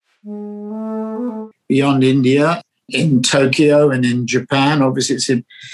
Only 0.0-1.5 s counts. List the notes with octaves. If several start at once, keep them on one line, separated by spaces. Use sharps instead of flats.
G#3
A3
B3
A3